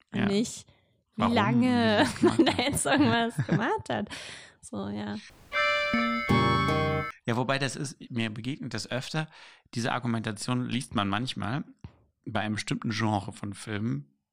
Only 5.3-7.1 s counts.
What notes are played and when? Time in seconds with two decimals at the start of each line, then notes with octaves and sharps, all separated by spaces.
5.53 D5 E6 G6 C7
5.93 A#3 A6 C#7
6.29 F2 A#2 C#3 G3 C#6
6.68 D#3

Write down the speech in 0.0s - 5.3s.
Und nicht, wie Warum? lange man da jetzt irgendwas gemacht hat. So, ja.